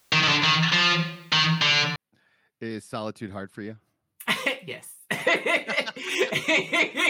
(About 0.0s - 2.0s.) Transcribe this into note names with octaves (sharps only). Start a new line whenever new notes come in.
D#3
D#3
D3
D#3
F3
D#3
D3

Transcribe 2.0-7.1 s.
Is solitude hard for you? yes. I